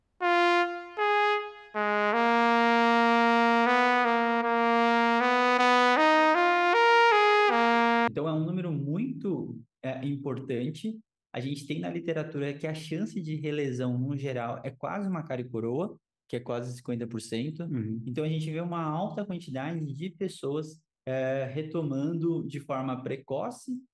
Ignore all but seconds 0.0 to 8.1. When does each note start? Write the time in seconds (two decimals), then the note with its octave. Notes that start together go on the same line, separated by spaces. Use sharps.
0.22 F4
0.98 G#4
1.75 G#3
2.13 A#3
3.66 B3
4.05 A#3
4.43 A#3
5.21 B3
5.59 B3
5.97 D#4
6.35 F4
6.74 A#4
7.12 G#4
7.51 A#3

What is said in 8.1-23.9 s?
Então, é um número muito é, importante a gente tem na literatura que a chance de relesão, no geral, é quase uma cara e coroa, que é quase 50%. Uhum. Então, a gente vê uma alta quantidade de pessoas é, retomando de forma precoce,